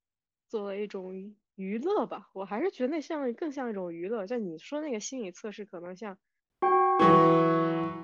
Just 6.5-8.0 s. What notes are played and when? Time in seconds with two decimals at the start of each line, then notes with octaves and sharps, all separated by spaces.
6.62 F#4 G5
6.99 E3 F#3 C#6